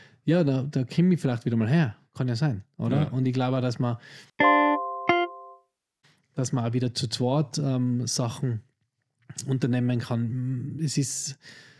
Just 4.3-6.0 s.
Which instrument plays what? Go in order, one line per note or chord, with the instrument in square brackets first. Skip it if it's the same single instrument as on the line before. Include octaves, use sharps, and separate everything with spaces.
[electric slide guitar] D4 [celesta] G4 C5 F5 C6
[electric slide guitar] F4